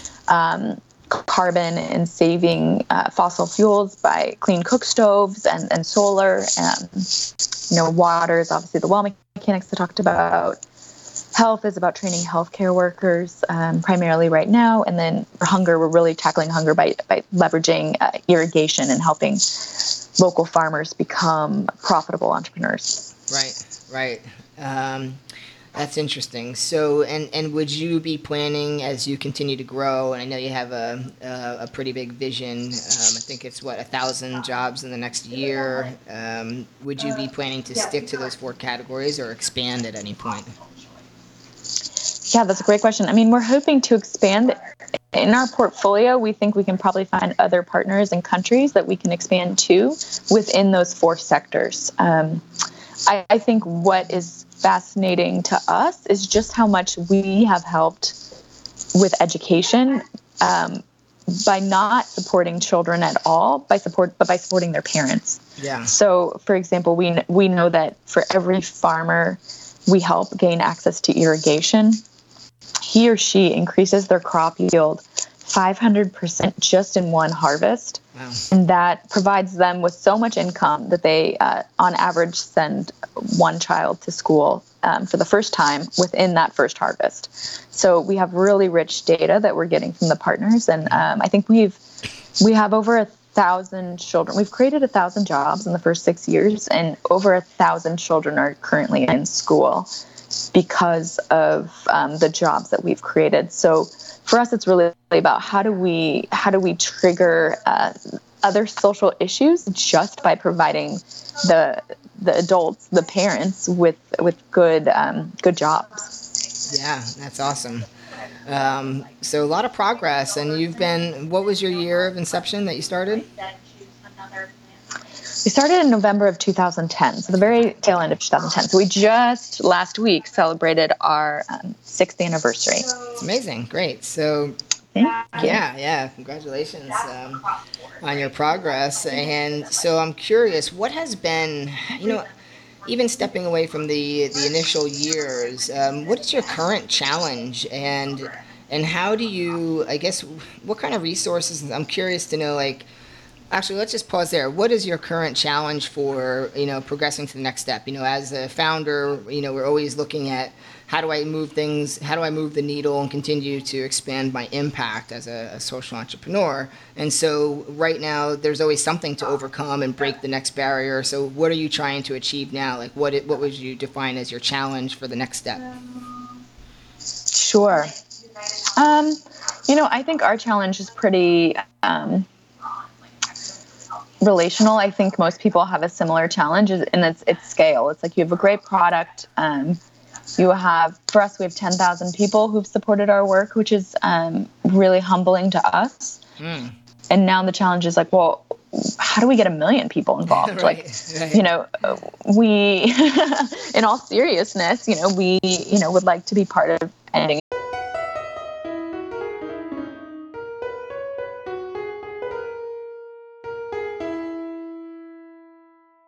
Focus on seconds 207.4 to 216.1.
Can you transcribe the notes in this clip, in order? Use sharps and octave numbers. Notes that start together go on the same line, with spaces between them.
B4
F#5
E5
D#5
D#5
E4
F#4
A#4
G#4
D#4
E4
C#4
D#4
A#4
B4
C#5
B4
F#4
G#4
G#4
B4
A#4
A#4
G#4
E4